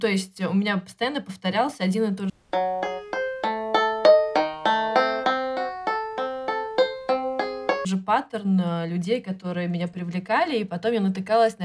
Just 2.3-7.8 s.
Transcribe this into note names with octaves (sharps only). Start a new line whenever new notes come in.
F#3
G#4
C5
A3
A4
D#5
D#3
A3
C4
C4
F#4
A4
C4
A4
C5
C4
G#4
C#5